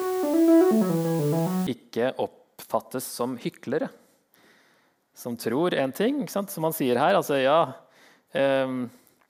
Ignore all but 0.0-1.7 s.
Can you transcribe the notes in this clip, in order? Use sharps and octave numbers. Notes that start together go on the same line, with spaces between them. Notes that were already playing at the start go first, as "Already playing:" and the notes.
Already playing: F#4
D4
E4
E4
F#4
A3
F#3
E3
E3
D3
E3
F#3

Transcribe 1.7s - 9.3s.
ikke oppfattes som hyklere. Som tror en ting, som han sier her. altså ja, um,